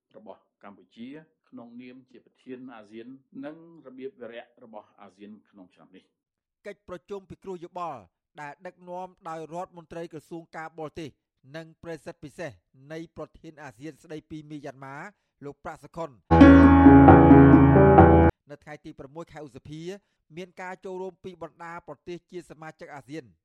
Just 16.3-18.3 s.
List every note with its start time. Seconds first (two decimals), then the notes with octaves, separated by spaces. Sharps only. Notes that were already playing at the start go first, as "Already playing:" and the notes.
Already playing: E2
16.41 C#4
16.63 C#4
16.86 C#3
17.08 E2
17.30 C#3
17.53 C#3
17.76 G3
17.98 E2